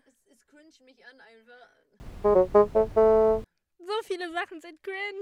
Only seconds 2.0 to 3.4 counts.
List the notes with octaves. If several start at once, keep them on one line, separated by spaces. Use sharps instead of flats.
G#3
F#3
G#3
A3
A3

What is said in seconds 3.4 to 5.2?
So viele Sachen sind cringe.